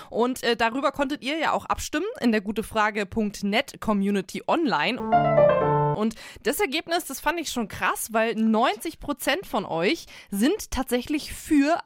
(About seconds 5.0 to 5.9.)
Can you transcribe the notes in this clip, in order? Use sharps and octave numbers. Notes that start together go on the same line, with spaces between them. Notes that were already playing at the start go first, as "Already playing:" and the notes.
Already playing: A3
D3 F5
E5
F3 D5
C5
D3 A4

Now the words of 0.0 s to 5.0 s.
Und äh, darüber konntet ihr ja auch abstimmen in der gutefrage.net Community online.